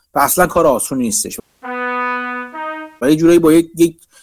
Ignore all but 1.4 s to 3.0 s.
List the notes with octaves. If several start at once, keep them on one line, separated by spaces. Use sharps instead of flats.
B3
D#4